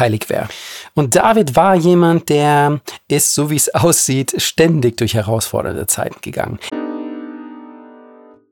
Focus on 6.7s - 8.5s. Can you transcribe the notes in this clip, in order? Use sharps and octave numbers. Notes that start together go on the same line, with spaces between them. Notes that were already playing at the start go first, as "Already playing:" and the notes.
B3 D4 D#4 G4 A4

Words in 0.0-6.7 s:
heilig wäre. Und David war jemand, der ist, so wie es aussieht, ständig durch herausfordernde Zeiten gegangen.